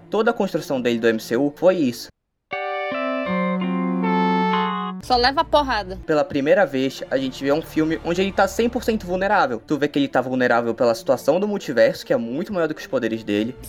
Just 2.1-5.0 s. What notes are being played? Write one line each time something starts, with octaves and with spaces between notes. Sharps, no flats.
G4 D5 F#5
C4 E5
F#3 C5
C4 F4
A4
F#4 G#4 C6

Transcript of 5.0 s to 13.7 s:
Só leva porrada. Pela primeira vez, a gente vê um filme onde ele tá 100% vulnerável. Tu vê que ele tá vulnerável pela situação do multiverso, que é muito maior do que os poderes dele.